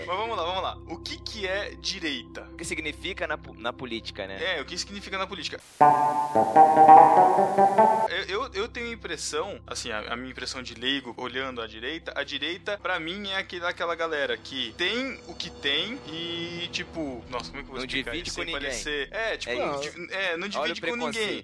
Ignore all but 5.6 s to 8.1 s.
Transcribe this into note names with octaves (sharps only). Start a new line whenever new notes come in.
D3
A2
D#3
D#3
D#3
E3
F#3
G3
G3
A3